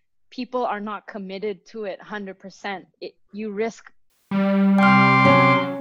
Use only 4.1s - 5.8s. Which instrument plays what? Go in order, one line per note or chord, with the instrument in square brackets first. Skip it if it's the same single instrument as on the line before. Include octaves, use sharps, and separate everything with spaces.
[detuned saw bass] G3
[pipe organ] C3 C6 D6 [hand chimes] G5 F6
[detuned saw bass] F#3 [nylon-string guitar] C#4